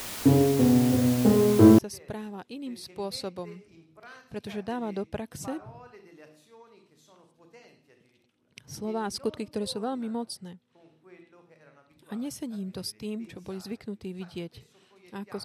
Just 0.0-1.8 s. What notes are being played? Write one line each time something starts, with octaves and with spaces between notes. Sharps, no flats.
C#3
B2
B2
G#3
A2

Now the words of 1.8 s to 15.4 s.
sa správa iným spôsobom, pretože dáva do praxe slova a skutky, ktoré sú veľmi mocné. A nesedím to s tým, čo boli zvyknutí vidieť, ako